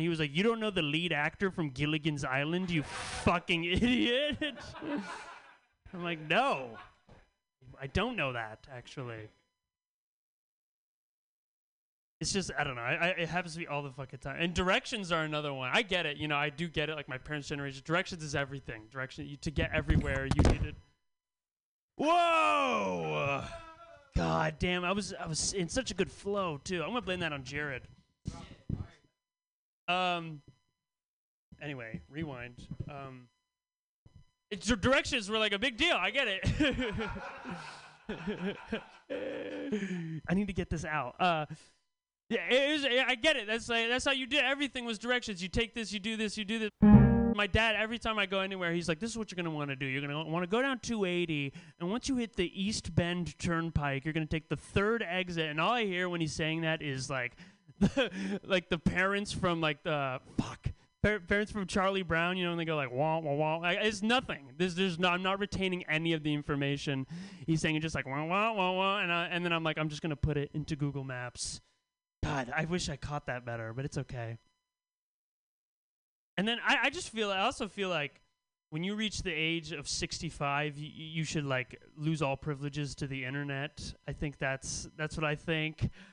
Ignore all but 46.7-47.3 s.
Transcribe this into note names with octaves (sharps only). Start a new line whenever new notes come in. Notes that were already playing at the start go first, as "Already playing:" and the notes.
G#3
C2 C3 G3 A#3